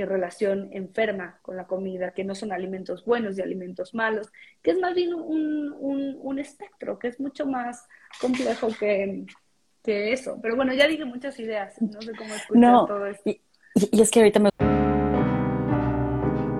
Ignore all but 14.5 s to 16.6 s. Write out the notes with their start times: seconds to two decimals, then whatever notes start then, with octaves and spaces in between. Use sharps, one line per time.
14.60 D2 D3 G#3 C4
15.14 C3 D#3 G3 B3
15.68 C2 B2 G3 D4
16.22 C3 D#3 G#3 B3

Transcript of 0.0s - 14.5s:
relación enferma con la comida, que no son alimentos buenos y alimentos malos, que es más bien un, un, espectro, que es mucho más complejo que, que, eso. Pero bueno, ya dije muchas ideas, no sé cómo escuchar todo esto. Y, es que ahorita me